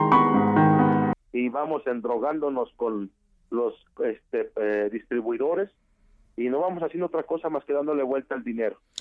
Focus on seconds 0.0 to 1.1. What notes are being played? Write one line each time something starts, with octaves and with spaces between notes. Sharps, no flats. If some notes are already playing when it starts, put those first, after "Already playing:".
Already playing: D#3 G#3 A#5 C6
B3 B5 C#6
G#2
D#3
B3